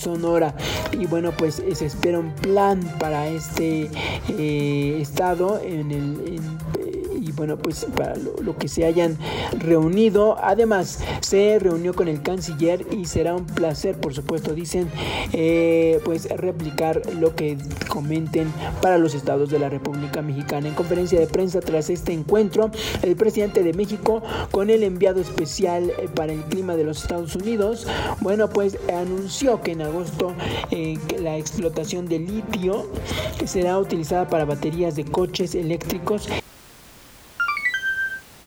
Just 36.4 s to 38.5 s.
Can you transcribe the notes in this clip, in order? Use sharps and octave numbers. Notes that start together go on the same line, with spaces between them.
F6
D6
C#7
B6
G6